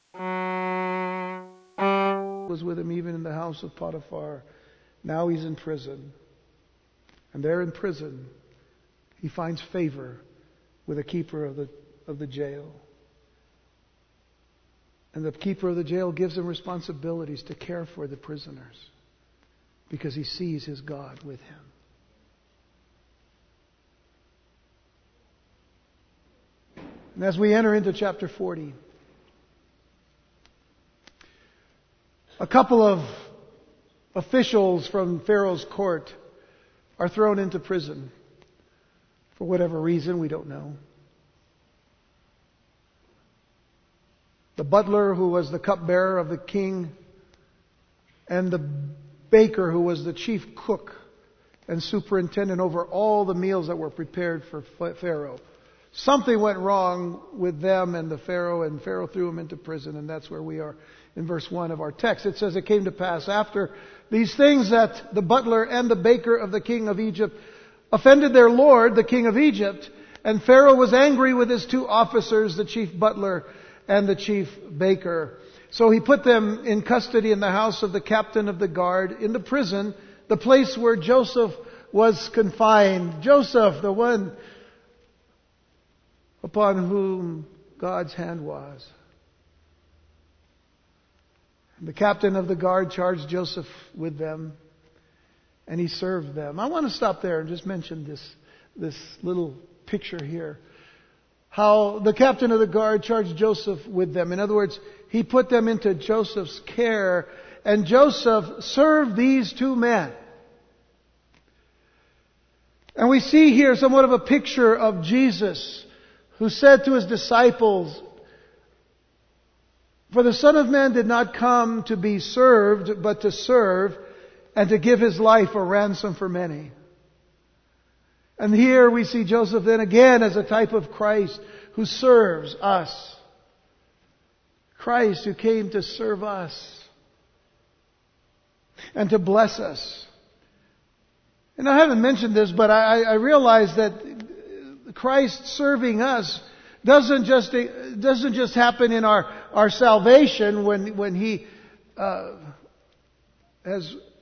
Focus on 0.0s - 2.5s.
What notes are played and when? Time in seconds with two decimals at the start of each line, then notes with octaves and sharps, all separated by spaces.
0.18 F#3
1.79 G3